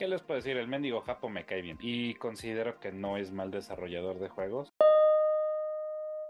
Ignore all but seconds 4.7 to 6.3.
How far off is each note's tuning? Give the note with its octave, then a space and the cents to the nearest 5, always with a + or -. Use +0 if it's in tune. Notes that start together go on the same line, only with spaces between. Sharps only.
D#5 -15